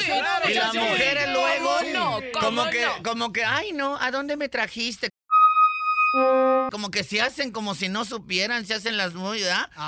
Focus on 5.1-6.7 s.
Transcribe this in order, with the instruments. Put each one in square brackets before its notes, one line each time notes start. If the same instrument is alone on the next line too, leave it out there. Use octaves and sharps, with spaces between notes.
[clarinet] D#6
[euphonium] C4